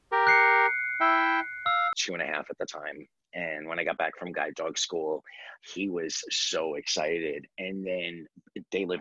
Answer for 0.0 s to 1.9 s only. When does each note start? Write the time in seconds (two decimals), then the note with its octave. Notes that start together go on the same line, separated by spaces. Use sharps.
0.12 G4 A#4
0.27 F#6 C7 C#7
1.01 E4 E5 G5
1.66 F5 E6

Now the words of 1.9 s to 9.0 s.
two and a half at the time, and when I got back from guide dog school, he was so excited. And then they live